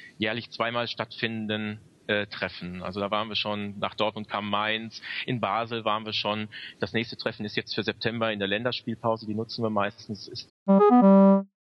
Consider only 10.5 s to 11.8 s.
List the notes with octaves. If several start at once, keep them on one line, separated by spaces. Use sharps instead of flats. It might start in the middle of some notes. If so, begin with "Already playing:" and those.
G3
G#4
B3
G3